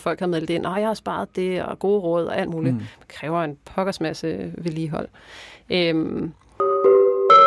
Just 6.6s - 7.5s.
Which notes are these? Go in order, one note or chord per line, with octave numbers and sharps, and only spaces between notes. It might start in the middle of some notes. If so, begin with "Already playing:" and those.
Already playing: G4 C#5 D#6
G4 B4
A#4 C#5 E6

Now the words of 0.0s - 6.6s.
folk har meldt ind, at jeg har sparet det, og gode råd og alt muligt. Mm. Det kræver en pokkers masse vedligehold. Øhm,